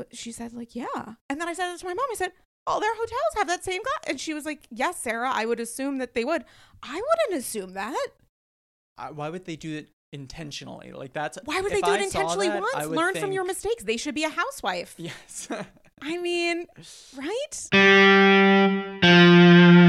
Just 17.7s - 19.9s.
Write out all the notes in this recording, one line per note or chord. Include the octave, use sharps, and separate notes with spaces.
G3
F3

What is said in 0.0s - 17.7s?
she said like, yeah. And then I said it to my mom. I said, all their hotels have that same glass. And she was like, yes, Sarah. I would assume that they would. I wouldn't assume that. Uh, Why would they do it intentionally? Like that's Why would they do it I saw intentionally that, once? Learn from your mistakes. They should be a housewife. Yes. I mean, right?